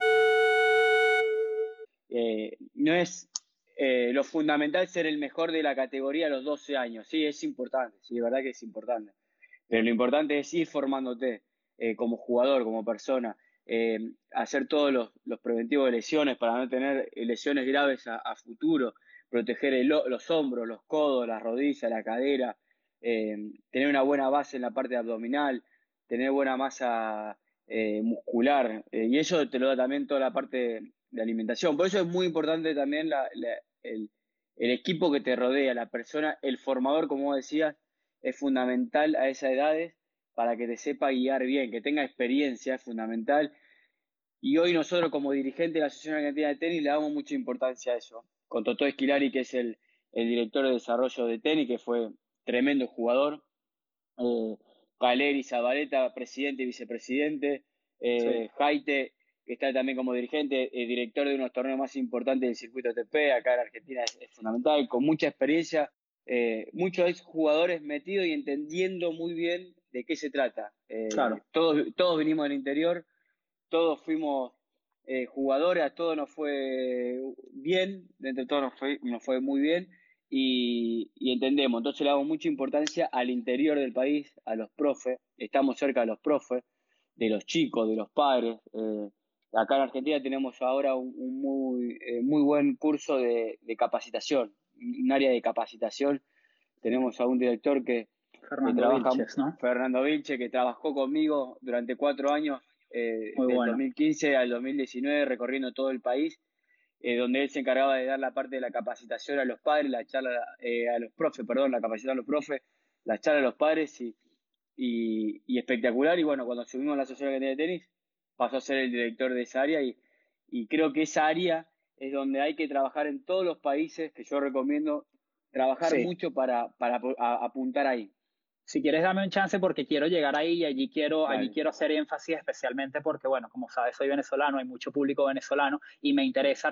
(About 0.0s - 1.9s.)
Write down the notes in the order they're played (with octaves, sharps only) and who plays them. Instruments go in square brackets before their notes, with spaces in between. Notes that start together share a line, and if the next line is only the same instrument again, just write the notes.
[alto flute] A4 [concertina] F#5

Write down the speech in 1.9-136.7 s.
eh, no es eh, lo fundamental ser el mejor de la categoría a los 12 años. Sí, es importante, sí, es verdad que es importante. Pero lo importante es ir formándote eh, como jugador, como persona, hacer todos los, preventivos de lesiones para no tener lesiones graves a, futuro, proteger los hombros, los codos, las rodillas, la cadera, eh, tener una buena base en la parte abdominal, tener buena masa eh, muscular, eh, y eso te lo da también toda la parte de alimentación. Por eso es muy importante también el, equipo que te rodea, la persona, el formador, como decías, es fundamental a esas edades para que te sepa guiar bien, que tenga experiencia, es fundamental. Y hoy nosotros como dirigente de la Asociación Argentina de Tenis le damos mucha importancia a eso. Con Totó Esquilari, que es el, el director de desarrollo de tenis, que fue tremendo jugador. Eh, Caleri Zabaleta, presidente y vicepresidente. Eh, Jaite, que está también como dirigente, eh, director de unos torneos más importantes del circuito TP, acá en Argentina es, fundamental, con mucha experiencia, eh, muchos jugadores metidos y entendiendo muy bien de qué se trata. claro. todos, todos vinimos del interior, todos fuimos jugadores, a todos nos fue bien, dentro de todos nos fue, nos fue muy bien y, entendemos. Entonces le damos mucha importancia al interior del país, a los profes, estamos cerca de los profes, de los chicos, de los padres. Eh, acá en Argentina tenemos ahora un, muy, eh, muy buen curso de, capacitación, un área de capacitación. Tenemos a un director que, Fernando trabaja, Fernando Vilche, que trabajó conmigo durante cuatro años, eh, del 2015 al 2019, recorriendo todo el país eh, donde él se encargaba de dar la parte de la capacitación a los padres, la charla eh, a los profes, perdón, la capacitación a los profes, la charla a los padres y, y, espectacular. Y bueno, cuando subimos a la Asociación de Tenis, pasó a ser el director de esa área y, y creo que esa área es donde hay que trabajar en todos los países, que yo recomiendo trabajar mucho para, para apuntar ahí si quieres dame un chance porque quiero llegar ahí y allí quiero, allí quiero hacer énfasis especialmente porque, bueno, como sabes, soy venezolano, hay mucho público venezolano y me interesa